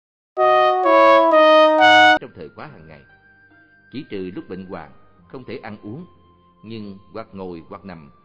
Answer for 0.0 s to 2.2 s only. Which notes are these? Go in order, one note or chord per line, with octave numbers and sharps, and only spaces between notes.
F#4 D#5
E4 C#5
D#4 D#5
F#5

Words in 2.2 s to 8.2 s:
trong thời khóa hàng ngày. Chỉ trừ lúc bệnh hoạn, không thể ăn uống, nhưng hoặc ngồi hoặc nằm